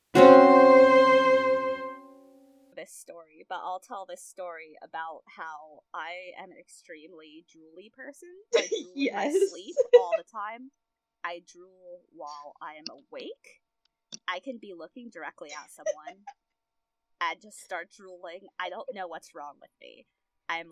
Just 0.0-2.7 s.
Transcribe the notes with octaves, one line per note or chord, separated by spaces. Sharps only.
C4 C#4 F#4 C5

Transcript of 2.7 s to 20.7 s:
this story, but I'll tell this story about how I am an extremely drooly person. I drool yes. in my sleep all the time. I drool while I am awake. I can be looking directly at someone and just start drooling. I don't know what's wrong with me. I'm